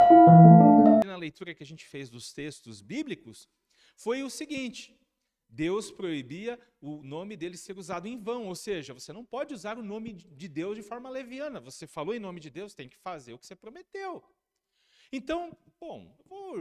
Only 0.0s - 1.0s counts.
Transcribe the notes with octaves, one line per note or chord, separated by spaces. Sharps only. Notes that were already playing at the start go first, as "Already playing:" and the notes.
Already playing: F5
E4
E3
A3
D4
A3
E5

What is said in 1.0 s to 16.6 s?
na leitura que a gente fez dos textos bíblicos, foi o seguinte: Deus proibia o nome dele ser usado em vão, ou seja, você não pode usar o nome de Deus de forma leviana. Você falou em nome de Deus, tem que fazer o que você prometeu. Então, bom, eu vou